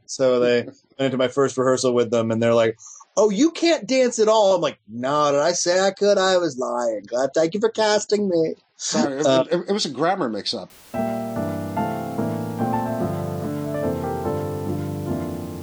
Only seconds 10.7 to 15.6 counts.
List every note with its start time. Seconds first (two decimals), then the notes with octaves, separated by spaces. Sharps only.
10.94 A#2 G3 A#3 E5 G5
11.36 G2 E3 A#3 D4
11.76 C3 E3 A3 C4 F5 A5
12.18 A2 E3 A#3 D4
12.59 A#2 A3 C4 G5
12.73 A5
12.85 E5 G5
13.00 G2 D3 F3
13.41 D3 A3 D4
13.64 E5
13.74 D5
13.83 F2 C3 E3 A#3 A4 C5
14.04 G4 A#4
14.24 G2 D3 G3 C4 F4 A4
14.66 G2 D3 F3
15.06 F2 E3 A#3 D4 F4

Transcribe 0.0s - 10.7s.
So they went into my first rehearsal with them, and they're like, "Oh, you can't dance at all." I'm like, "No, did I say I could? I was lying. God, thank you for casting me." Sorry, it, Uh, it, it was a grammar mix-up.